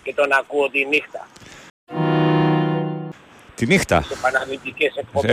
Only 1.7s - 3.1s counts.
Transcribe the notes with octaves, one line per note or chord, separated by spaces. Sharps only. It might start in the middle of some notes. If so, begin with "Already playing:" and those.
D#3 F#3 B3 F4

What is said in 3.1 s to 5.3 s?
Τη νύχτα. Σε επαναληπτικές Σε εκπομπές.